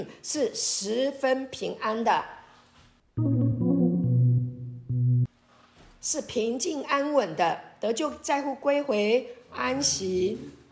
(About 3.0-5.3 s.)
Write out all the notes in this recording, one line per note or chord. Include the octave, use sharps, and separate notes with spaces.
A#2 D#4
C#4
B3
C#4
F3 B3
C#4
B3
B2
B2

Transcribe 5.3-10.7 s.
是平静安稳的。得救在乎归回安息，